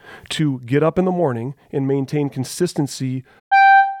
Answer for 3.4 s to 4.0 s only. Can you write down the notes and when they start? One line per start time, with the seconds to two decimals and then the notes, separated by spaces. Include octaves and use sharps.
3.51 G5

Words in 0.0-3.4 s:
to get up in the morning and maintain consistency